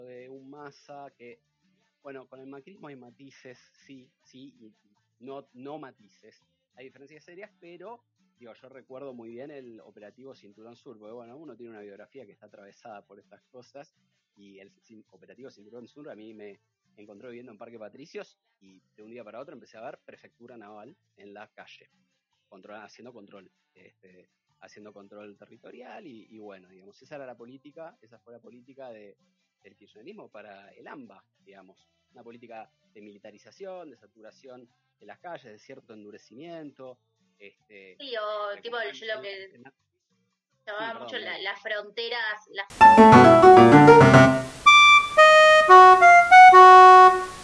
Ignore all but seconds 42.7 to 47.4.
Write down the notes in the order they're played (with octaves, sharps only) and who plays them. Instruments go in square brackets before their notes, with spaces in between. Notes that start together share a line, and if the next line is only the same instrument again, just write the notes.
[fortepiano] A5
A3
B2
E4
F#4
A#2
D3
A#4
C3
C3
[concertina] D6
D#5
F#4
F5
F#5
F#4